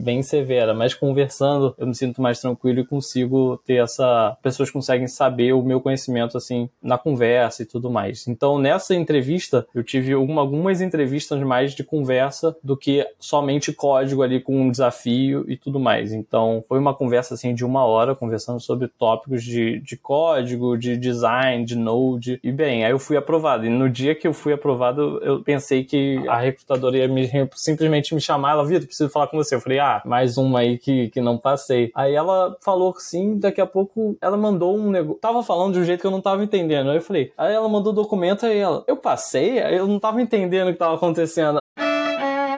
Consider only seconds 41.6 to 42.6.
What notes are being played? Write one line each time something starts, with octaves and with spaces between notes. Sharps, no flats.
D4 E5
C#4